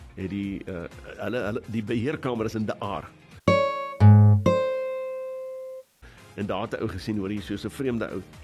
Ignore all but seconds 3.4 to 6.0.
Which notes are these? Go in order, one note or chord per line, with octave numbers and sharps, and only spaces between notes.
C#5
G#2
C5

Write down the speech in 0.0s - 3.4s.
Het die uh hulle hulle die beheerkameras in die aar.